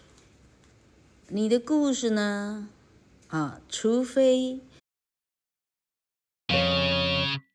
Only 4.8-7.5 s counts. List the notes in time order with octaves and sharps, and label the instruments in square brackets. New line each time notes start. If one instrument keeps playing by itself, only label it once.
[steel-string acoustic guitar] F2 C#5 [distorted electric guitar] C#3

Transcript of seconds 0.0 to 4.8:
你的故事呢？啊，除非